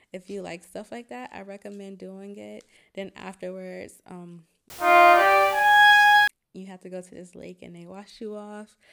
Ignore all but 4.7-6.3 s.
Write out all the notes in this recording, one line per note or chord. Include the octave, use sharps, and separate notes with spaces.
D#4 F4
G4 D5
G#5